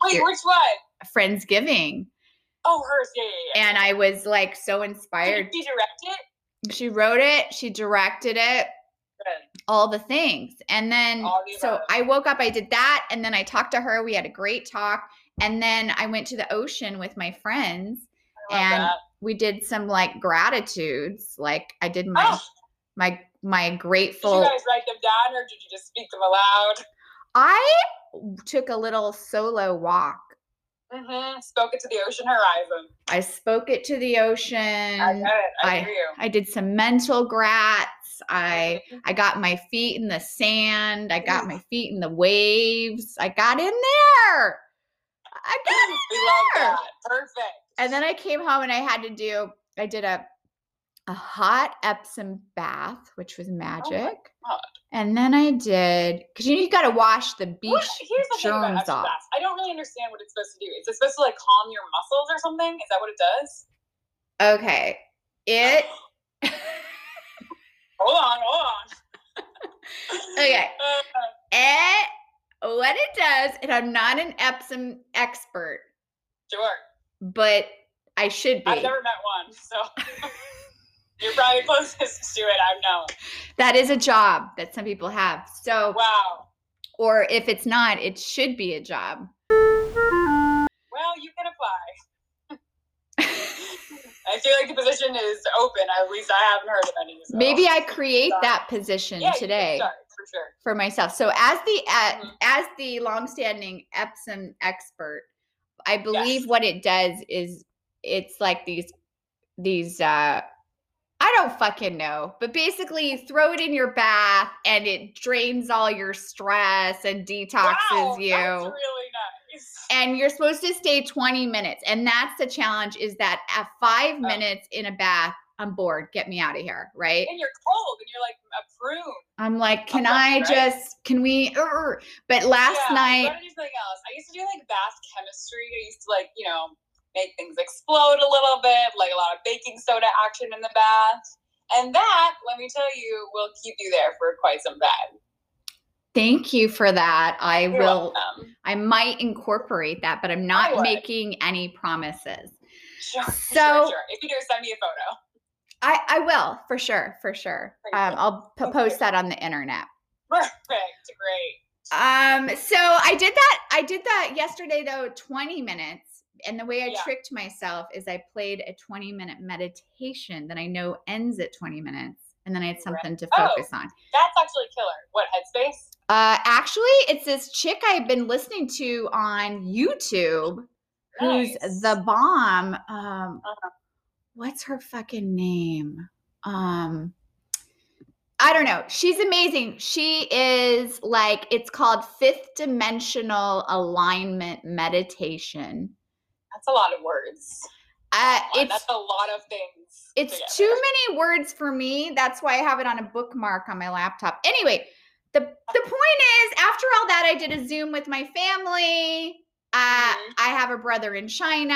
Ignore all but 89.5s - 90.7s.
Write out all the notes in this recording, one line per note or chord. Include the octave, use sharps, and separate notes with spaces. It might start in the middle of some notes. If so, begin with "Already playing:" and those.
Already playing: A4
A#4
F4
D4